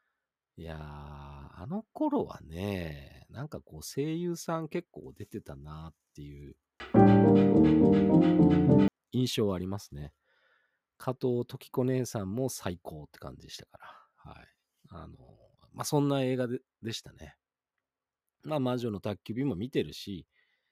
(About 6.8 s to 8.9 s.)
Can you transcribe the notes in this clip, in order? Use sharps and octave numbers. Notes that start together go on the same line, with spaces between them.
A2 G3 D4 G4
D3 G3 A#3
D#2 D#3 A3
G2 D#3 A#3 D4 G4
F3 C4 D#4
F2 D3 A3
C3 G3 D4 A4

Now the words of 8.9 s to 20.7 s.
印象はありますね。加藤時子姉さんも最高って感じでしたから。はい。あの、まあ、そんな映画ででしたね。まあ、魔女の宅急便も見てるし、